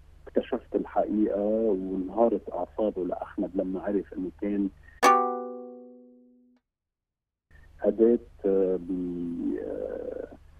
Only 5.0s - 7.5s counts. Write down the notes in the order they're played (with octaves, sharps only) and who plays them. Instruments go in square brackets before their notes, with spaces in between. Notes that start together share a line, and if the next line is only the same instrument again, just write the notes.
[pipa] B3 F#4 G4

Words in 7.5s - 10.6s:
أداة آه، آه،